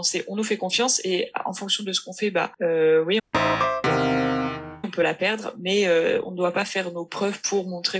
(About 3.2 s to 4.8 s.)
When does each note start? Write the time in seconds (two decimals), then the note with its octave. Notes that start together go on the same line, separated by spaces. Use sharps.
3.35 A1 D#4 C5 E5
3.61 C5 E5 D6
3.84 E2 C3 D#3 C4 A#4 F5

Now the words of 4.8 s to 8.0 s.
on peut la perdre, mais euh, on ne doit pas faire nos preuves pour montrer